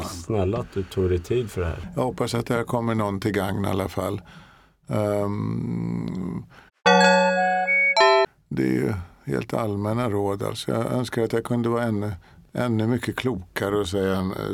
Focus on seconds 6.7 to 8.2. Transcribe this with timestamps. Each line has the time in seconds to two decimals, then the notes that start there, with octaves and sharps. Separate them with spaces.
6.86 F#3 C#5 F#5 A5
7.01 C#5 G#6
7.36 F#5
7.67 C#7
7.97 G4 E5 A5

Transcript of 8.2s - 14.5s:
det är ju helt allmänna råd. Alltså jag önskar att jag kunde vara ännu, ännu mycket klokare och säga,